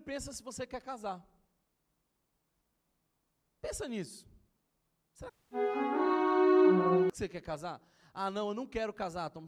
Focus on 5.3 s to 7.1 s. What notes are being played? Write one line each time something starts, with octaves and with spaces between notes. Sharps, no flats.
B3 G#4
C#4
D#4 F#4
F#3
F3 F#4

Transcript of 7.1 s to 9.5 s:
que você quer casar? Ah, não, eu não quero casar.